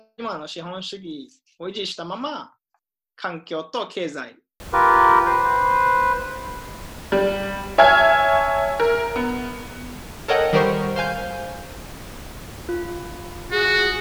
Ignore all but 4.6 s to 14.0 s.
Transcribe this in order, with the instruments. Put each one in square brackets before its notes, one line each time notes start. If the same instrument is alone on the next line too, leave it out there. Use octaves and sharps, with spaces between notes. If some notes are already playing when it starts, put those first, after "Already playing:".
[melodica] F4 G4 A#4 B4
B4 C5
[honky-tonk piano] G3
C#5 E5 G#5 A5 F6 G#6
A#4
B3
[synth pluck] A4 A#4 C#5 D#5 F#5 G5
D#3 G3 G4 A#4 C5 C#6
C5 F5 G#5 G6
[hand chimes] F4
[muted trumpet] F#4 [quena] G#4